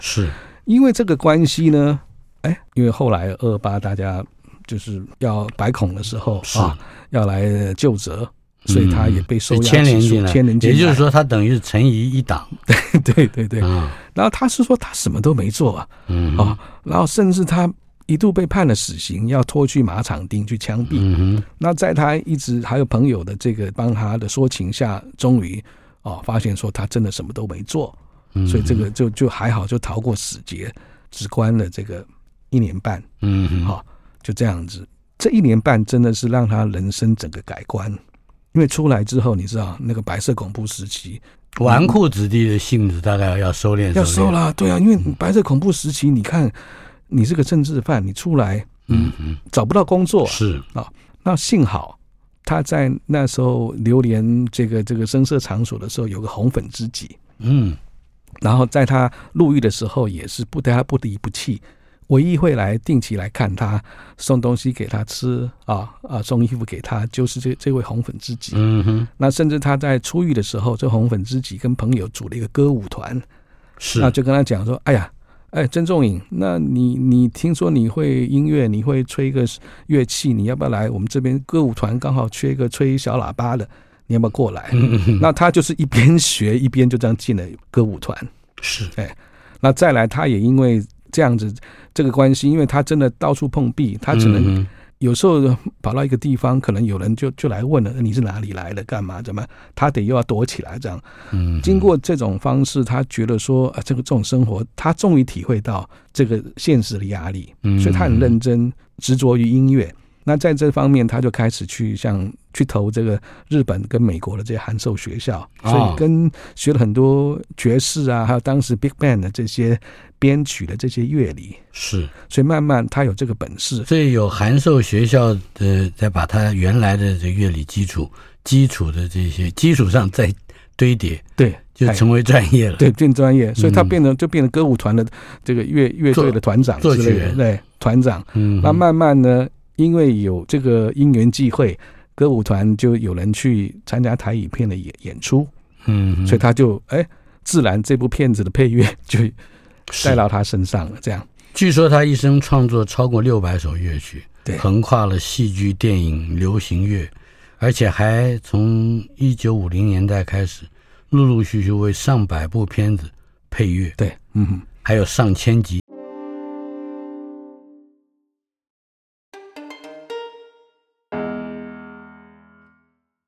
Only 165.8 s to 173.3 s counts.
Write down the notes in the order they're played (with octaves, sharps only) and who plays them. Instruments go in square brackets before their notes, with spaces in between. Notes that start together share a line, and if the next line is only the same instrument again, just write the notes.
[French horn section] G3 C4 D4
[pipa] G4
D4
C6
D#3
A#4
[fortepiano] E2 G#3